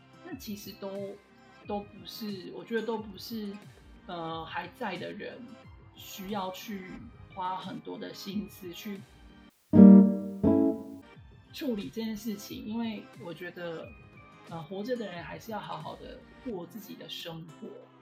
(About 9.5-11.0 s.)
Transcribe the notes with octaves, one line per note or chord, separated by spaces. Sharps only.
G3 A#3 D#4
A3 C#4 E4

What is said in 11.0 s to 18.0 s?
处理这件事情，因为我觉得，呃，活着的人还是要好好的过自己的生活。